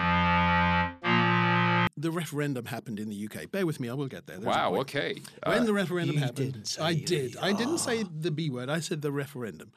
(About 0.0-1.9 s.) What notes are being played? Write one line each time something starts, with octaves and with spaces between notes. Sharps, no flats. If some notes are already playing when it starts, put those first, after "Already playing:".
Already playing: F2 F3
A#2 F3 A#3